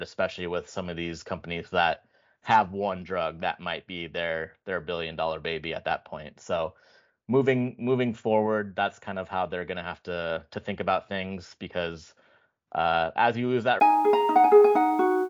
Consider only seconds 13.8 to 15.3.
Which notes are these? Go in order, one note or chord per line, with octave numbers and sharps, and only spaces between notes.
D#4 G#5
G#4
A#5
D#4
F#5
G#5
G#4
G#5
D#4 F#5
F#4